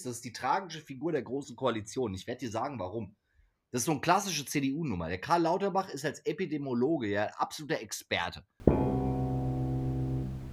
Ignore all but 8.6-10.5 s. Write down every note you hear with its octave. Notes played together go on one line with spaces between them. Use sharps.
C2 B2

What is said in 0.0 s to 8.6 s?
Das ist die tragische Figur der Großen Koalition. Ich werde dir sagen, warum. Das ist so eine klassische CDU-Nummer. Der Karl Lauterbach ist als Epidemiologe ja absoluter Experte.